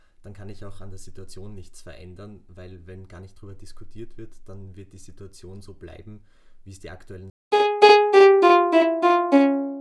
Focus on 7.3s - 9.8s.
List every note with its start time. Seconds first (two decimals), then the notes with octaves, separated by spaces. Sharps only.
7.53 G#4
7.82 G#4
8.13 G4
8.42 F4
8.73 E4
9.02 F4
9.32 C#4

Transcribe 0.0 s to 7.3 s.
dann kann ich auch an der Situation nichts verändern, weil wenn gar nicht darüber diskutiert wird, dann wird die Situation so bleiben, wie es die aktuellen